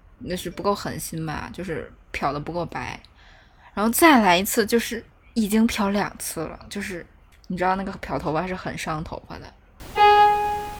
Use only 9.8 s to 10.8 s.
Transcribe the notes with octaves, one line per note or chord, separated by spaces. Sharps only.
G#4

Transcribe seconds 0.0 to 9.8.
那是不够狠心吧，就是漂的不够白。然后再来一次，就是已经漂两次了，就是你知道那个漂头发是很伤头发的，